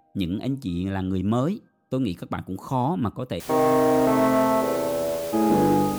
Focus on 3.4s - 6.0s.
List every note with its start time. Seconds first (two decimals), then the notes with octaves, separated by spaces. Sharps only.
3.50 C3 D#3
4.07 A3
4.62 E2
5.33 A2 G#4
5.49 G1